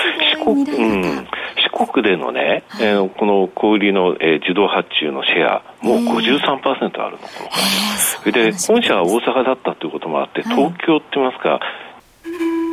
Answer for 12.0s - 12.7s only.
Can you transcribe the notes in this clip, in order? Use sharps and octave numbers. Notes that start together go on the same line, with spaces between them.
E4
F4
E4